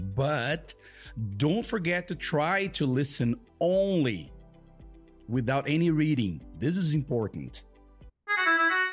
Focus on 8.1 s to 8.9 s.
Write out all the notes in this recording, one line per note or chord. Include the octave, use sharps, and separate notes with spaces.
G#4
F#4
E4
E4
F#4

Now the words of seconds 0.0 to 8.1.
But don't forget to try to listen only without any reading. This is important.